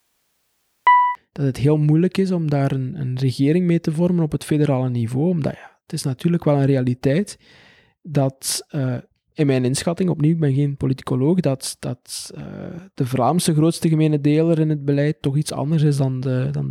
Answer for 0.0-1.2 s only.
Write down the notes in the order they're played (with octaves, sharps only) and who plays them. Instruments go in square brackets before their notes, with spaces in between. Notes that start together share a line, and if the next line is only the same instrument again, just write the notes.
[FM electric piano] B5